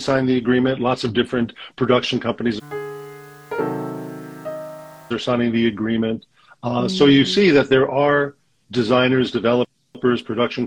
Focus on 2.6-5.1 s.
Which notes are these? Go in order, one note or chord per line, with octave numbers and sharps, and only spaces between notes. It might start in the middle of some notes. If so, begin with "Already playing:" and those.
Already playing: D3
G#4
A#4
C3 D#3 F#3 A4
D#5